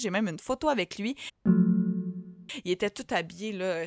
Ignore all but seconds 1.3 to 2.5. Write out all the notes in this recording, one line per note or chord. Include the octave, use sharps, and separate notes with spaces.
F3 F#3 A3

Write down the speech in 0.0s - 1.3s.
J'ai même une photo avec lui.